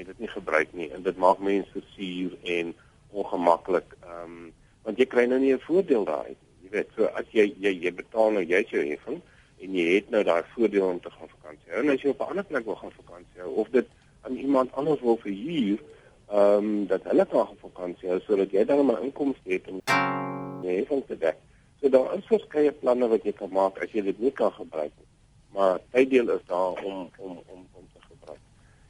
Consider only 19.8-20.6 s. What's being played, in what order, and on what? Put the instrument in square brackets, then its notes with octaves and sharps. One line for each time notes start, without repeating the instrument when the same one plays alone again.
[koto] C#3 F#3 C4 A#4 F5 A5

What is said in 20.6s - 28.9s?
jou heffing te dek. So daar is verskeie planne wat jy kan maak as jy dit nie kan gebruik nie. Maar tyddeel is daar om om om om te gebruik.